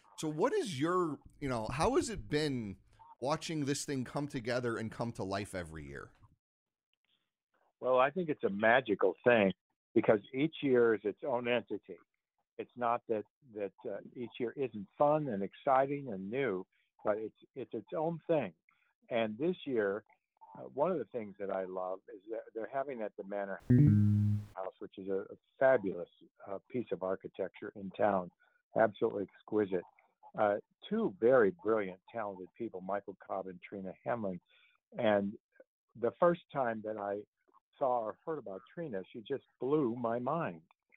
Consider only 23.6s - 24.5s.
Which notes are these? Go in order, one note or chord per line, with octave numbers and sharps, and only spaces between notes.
B2
D3
G#2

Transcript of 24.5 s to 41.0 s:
House, which is a, a fabulous uh, piece of architecture in town, absolutely exquisite. Uh, two very brilliant, talented people, Michael Cobb and Trina Hamlin. And the first time that I saw or heard about Trina, she just blew my mind.